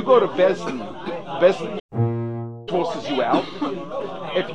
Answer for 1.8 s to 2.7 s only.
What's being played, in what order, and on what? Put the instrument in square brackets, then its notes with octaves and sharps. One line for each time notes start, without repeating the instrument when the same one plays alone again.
[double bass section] A#2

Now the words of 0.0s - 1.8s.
go to Bezdin, Bezdin